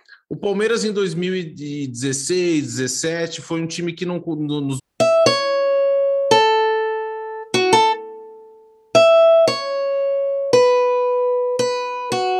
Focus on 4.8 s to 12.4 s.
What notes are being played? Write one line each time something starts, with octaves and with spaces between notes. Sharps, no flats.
E5
C#5
A4
F#4
A4
E5
C#5
B4
B4
F#4